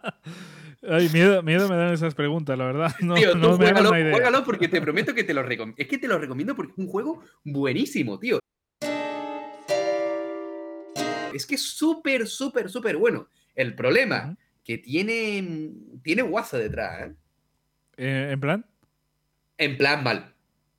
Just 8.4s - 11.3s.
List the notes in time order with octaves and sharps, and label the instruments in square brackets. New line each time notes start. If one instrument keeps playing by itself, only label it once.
[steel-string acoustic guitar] D4 D#4 G#4 A4
E4 G4 D5 F5 A#5
D#4 G#4 A#4 C5 E5 F5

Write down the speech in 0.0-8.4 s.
Ay, miedo, miedo me dan esas preguntas, la verdad. No, tío, no me juégalo, idea. juégalo porque te prometo que te lo recomiendo. Es que te lo recomiendo porque es un juego buenísimo, tío.